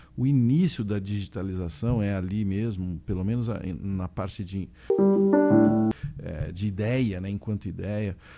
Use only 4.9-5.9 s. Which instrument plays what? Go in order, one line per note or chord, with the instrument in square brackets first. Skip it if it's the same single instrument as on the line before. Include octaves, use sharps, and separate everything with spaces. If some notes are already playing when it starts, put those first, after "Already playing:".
Already playing: [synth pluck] G4 A#4
[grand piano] G3
G3
D4
A2
A2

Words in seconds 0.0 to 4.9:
o início da digitalização é ali mesmo, pelo menos a, na parte de,